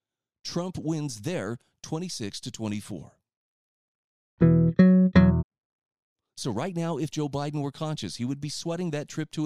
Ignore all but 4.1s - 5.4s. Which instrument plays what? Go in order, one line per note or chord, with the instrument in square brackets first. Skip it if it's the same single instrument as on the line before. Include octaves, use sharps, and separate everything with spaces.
[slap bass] E2 B2 E3
F#3
E2 B2 F#3